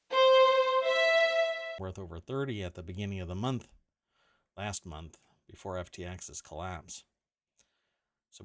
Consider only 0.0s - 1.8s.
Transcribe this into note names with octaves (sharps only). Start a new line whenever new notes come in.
C5
E5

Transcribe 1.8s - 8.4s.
worth over 30 at the beginning of the month last month before FTX's collapse. So